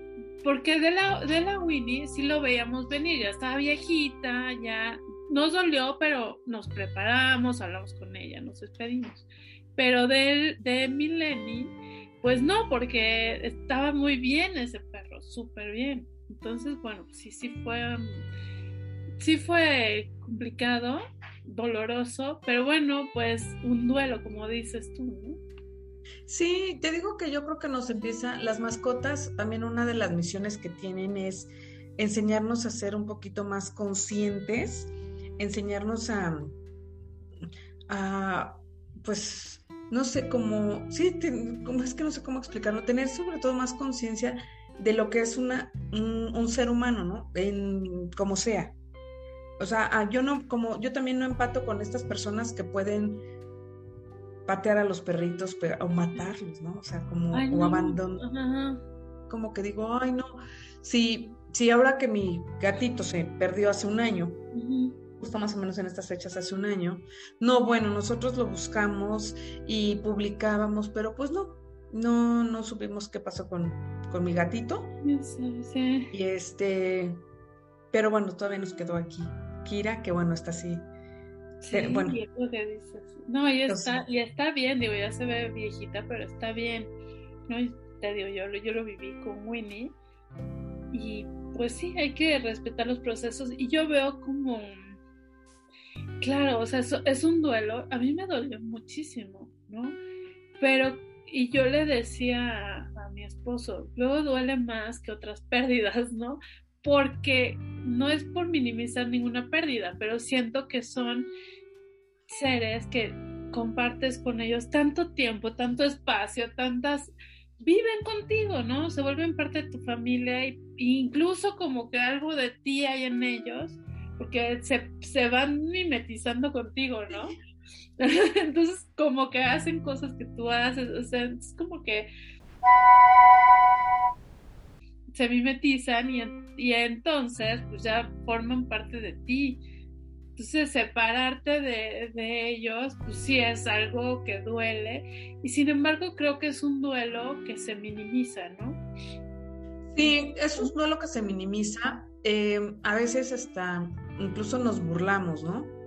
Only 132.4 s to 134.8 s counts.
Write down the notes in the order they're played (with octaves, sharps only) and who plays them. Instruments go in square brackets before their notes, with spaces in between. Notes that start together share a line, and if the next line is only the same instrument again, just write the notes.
[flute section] F#5 B5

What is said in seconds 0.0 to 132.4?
porque de la, de la Winnie sí lo veíamos venir, ya estaba viejita, ya nos dolió, pero nos preparamos, hablamos con ella, nos despedimos. Pero de, de Mileni, pues no, porque estaba muy bien ese perro, súper bien. Entonces, bueno, sí, sí fue, sí fue complicado, doloroso, pero bueno, pues un duelo, como dices tú, ¿no? Sí, te digo que yo creo que nos empieza, las mascotas, también una de las misiones que tienen es enseñarnos a ser un poquito más conscientes enseñarnos a, a pues, no sé cómo, sí, es que no sé cómo explicarlo, tener sobre todo más conciencia de lo que es una, un, ser humano, ¿no? En, como sea. O sea, ah, yo no, como, yo también no empato con estas personas que pueden patear a los perritos o matarlos, ¿no? O sea, como, o abandonar. Como que digo, ay, no, si, si ahora que mi gatito se perdió hace un año, justo más o menos en estas fechas hace un año. No, bueno, nosotros lo buscamos y publicábamos, pero pues no, no, no supimos qué pasó con, con mi gatito. Sí, Y este, pero bueno, todavía nos quedó aquí. Kira, que bueno, está así. Sí, bueno. No, y está, y está bien, digo, ya se ve viejita, pero está bien. No, te digo, yo, yo lo viví con Winnie y pues sí, hay que respetar los procesos y yo veo como Claro, o sea, es un duelo. A mí me dolió muchísimo, ¿no? Pero, y yo le decía a, mi esposo, luego duele más que otras pérdidas, ¿no? Porque no es por minimizar ninguna pérdida, pero siento que son seres que compartes con ellos tanto tiempo, tanto espacio, tantas viven contigo, ¿no? Se vuelven parte de tu familia e incluso como que algo de ti hay en ellos porque se, van mimetizando contigo, ¿no? Entonces, como que hacen cosas que tú haces, o sea, es como que